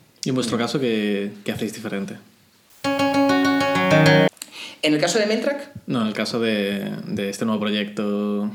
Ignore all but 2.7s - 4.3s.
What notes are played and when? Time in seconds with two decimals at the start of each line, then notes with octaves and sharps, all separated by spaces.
2.84 C#4
2.99 C#4
3.14 C#4
3.29 F#4
3.44 F#4
3.60 C#4
3.75 F#3
3.91 D#3
4.06 F#3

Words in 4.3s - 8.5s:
En el caso de Meltrack, No, en el caso de, de este nuevo proyecto.